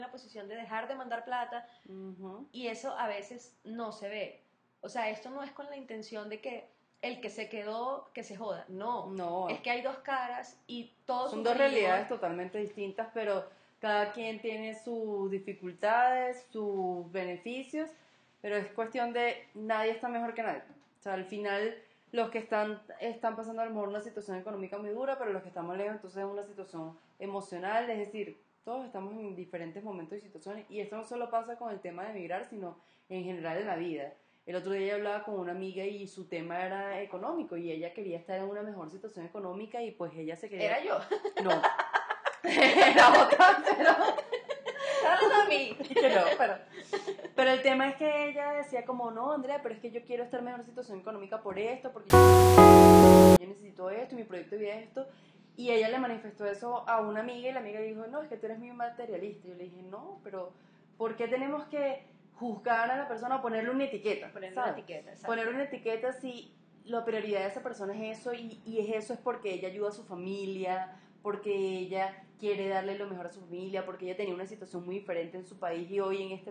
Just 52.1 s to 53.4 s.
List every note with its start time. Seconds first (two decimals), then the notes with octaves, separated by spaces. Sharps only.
52.13 F#2 F#4 B4
52.58 F#3 E4 G#4
53.03 F#3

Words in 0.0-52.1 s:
la posición de dejar de mandar plata, y eso a veces no se ve. O sea, esto no es con la intención de que el que se quedó, que se joda. No. No. Es que hay dos caras y todos Son dos realidades totalmente distintas, pero cada quien tiene sus dificultades, sus beneficios, pero es cuestión de nadie está mejor que nadie. O sea, al final los que están, están pasando a lo mejor una situación económica muy dura, pero los que estamos lejos entonces es una situación emocional, es decir, todos estamos en diferentes momentos y situaciones y esto no solo pasa con el tema de emigrar, sino en general en la vida. El otro día yo hablaba con una amiga y su tema era económico y ella quería estar en una mejor situación económica y pues ella se quería... Era yo. No. Era otra, pero... No, pero, pero el tema es que ella decía como, no, Andrea, pero es que yo quiero estar en mejor situación económica por esto, porque